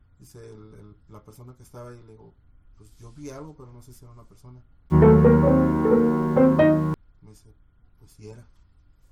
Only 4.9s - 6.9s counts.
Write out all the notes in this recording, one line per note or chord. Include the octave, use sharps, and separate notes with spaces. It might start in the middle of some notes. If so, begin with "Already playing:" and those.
Already playing: D#2 D#3 F#3
A3 A4
A#3 A#4
C#5
C4 C5
A4
A#3 A#4
C4 C5
D#4 D#5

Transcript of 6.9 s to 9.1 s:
Me dice, pues sí era.